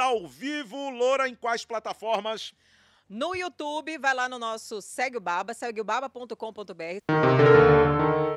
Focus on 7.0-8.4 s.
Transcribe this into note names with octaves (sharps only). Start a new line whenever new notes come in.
D#3
C3
D3 A4
A#4
D#2 A4
D3
D3
D#3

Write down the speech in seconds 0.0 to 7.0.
ao vivo, Loura, em quais plataformas? No YouTube, vai lá no nosso Segue o Baba, segueobaba.com.br.